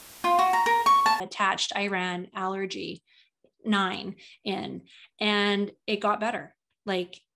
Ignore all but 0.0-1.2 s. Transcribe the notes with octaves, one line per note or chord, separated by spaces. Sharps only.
F4
F#4
A#5
A#4
C#6
A5